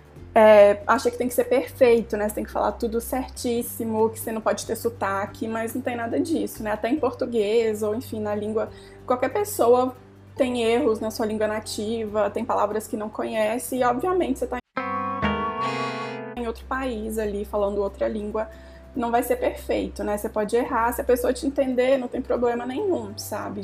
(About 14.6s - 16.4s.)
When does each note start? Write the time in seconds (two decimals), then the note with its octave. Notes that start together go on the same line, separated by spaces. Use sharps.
14.77 G2 B3 C4 C#6
15.22 D#2 G#3 A3 B3 A#4
15.59 C3 A#3 G#4